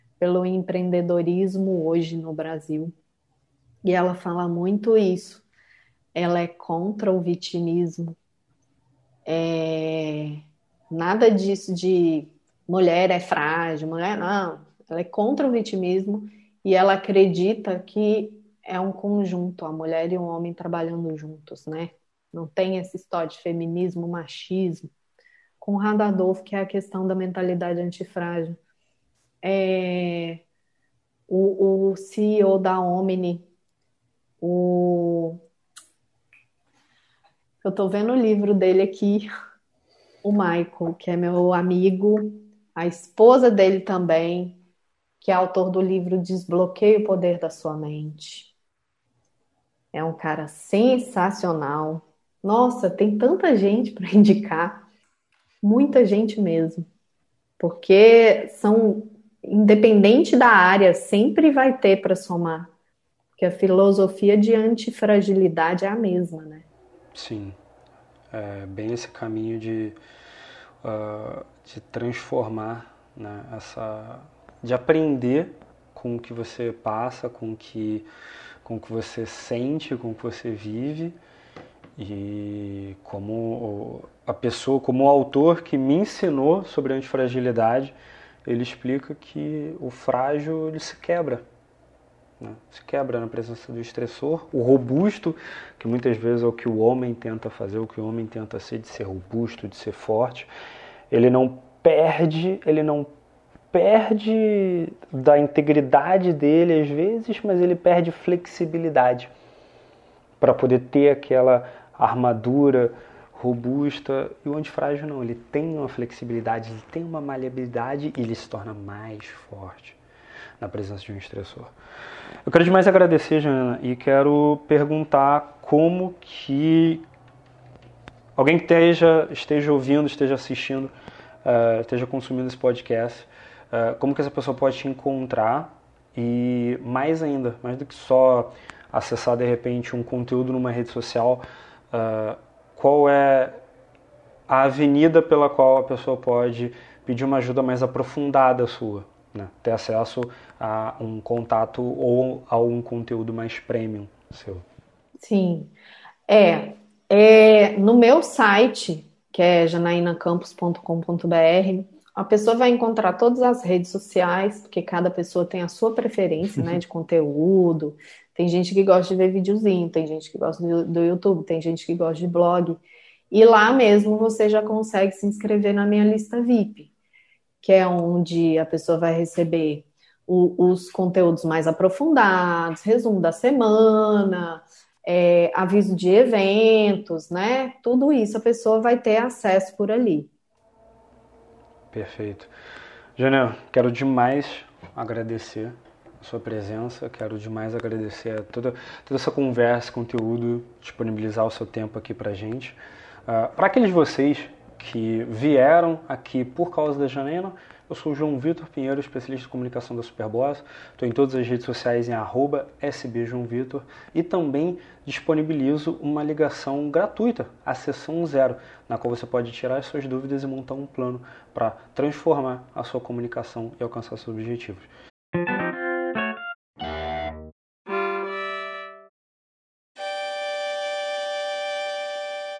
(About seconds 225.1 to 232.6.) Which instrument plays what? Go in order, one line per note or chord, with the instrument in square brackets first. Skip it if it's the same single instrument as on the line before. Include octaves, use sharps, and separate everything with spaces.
[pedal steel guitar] F3
F3 G3 B3 A5
F3 C4 D#4 G4
C4 F4
A3 F#4 C#5
F5
[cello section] D#2 [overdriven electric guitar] E5 F#5
[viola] G3 F4
D5 E5
[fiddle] D5 G5